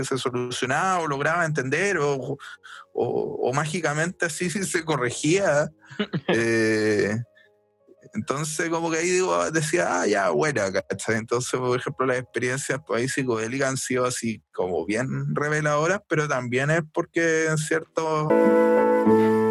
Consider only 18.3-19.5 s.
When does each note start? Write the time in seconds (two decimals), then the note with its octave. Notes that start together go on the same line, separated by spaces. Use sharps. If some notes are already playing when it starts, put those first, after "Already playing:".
Already playing: A3 C#4 E4 A4 B4 C#5
18.45 A3
18.77 C#4 E4 A4 C#5
19.06 A2 A4